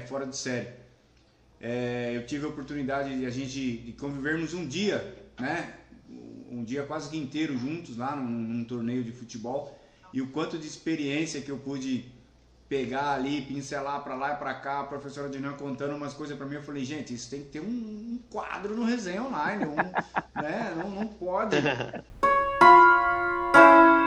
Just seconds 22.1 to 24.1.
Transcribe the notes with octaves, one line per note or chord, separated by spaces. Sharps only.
C#5
F4 B5 C#6
C#4 E4 C5